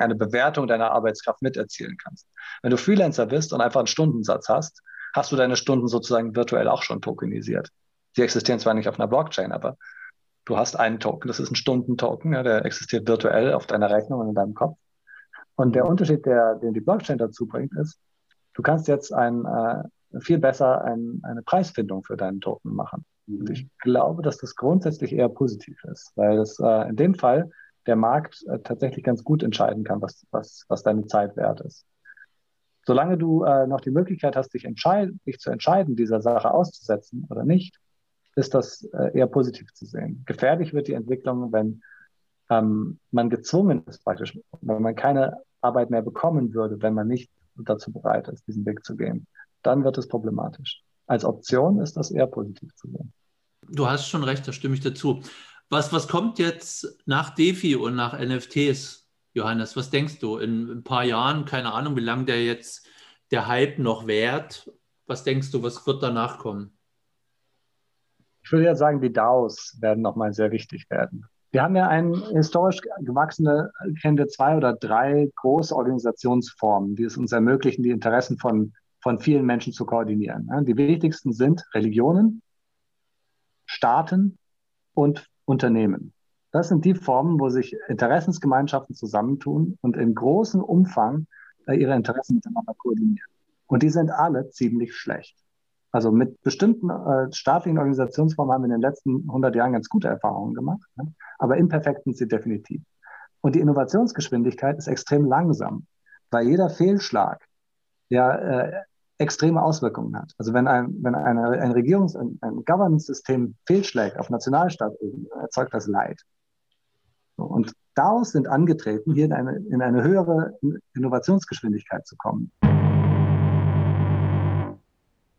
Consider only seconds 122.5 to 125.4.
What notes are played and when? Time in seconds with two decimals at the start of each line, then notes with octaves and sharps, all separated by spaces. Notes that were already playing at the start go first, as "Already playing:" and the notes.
122.63 G2 D3 D#3 G#3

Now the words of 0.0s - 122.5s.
eine Bewertung deiner Arbeitskraft miterzielen kannst. Wenn du Freelancer bist und einfach einen Stundensatz hast, hast du deine Stunden sozusagen virtuell auch schon tokenisiert. Die existieren zwar nicht auf einer Blockchain, aber du hast einen Token, das ist ein Stundentoken, ja, der existiert virtuell auf deiner Rechnung und in deinem Kopf. Und der Unterschied, der, den die Blockchain dazu bringt, ist, du kannst jetzt ein, äh, viel besser ein, eine Preisfindung für deinen Token machen. Und ich glaube, dass das grundsätzlich eher positiv ist, weil es äh, in dem Fall der Markt äh, tatsächlich ganz gut entscheiden kann, was, was, was deine Zeit wert ist. Solange du äh, noch die Möglichkeit hast, dich, dich zu entscheiden, dieser Sache auszusetzen oder nicht, ist das äh, eher positiv zu sehen. Gefährlich wird die Entwicklung, wenn ähm, man gezwungen ist, praktisch, wenn man keine Arbeit mehr bekommen würde, wenn man nicht dazu bereit ist, diesen Weg zu gehen. Dann wird es problematisch. Als Option ist das eher positiv zu sehen. Du hast schon recht, da stimme ich dazu. Was, was kommt jetzt nach DeFi und nach NFTs, Johannes? Was denkst du in ein paar Jahren? Keine Ahnung, wie lange der jetzt der Hype noch währt. Was denkst du, was wird danach kommen? Ich würde ja sagen, die DAOs werden nochmal sehr wichtig werden. Wir haben ja eine historisch gewachsene, wir zwei oder drei große Organisationsformen, die es uns ermöglichen, die Interessen von, von vielen Menschen zu koordinieren. Die wichtigsten sind Religionen, Staaten und Unternehmen. Das sind die Formen, wo sich Interessensgemeinschaften zusammentun und in großem Umfang äh, ihre Interessen miteinander koordinieren. Und die sind alle ziemlich schlecht. Also mit bestimmten äh, staatlichen Organisationsformen haben wir in den letzten 100 Jahren ganz gute Erfahrungen gemacht, ne? aber imperfekt sind sie definitiv. Und die Innovationsgeschwindigkeit ist extrem langsam, weil jeder Fehlschlag ja äh, extreme Auswirkungen hat. Also wenn ein, wenn eine, ein Regierungs-, ein, ein Governance-System fehlschlägt auf Nationalstaatebene, erzeugt das Leid. Und daraus sind angetreten, hier in eine, in eine höhere Innovationsgeschwindigkeit zu kommen.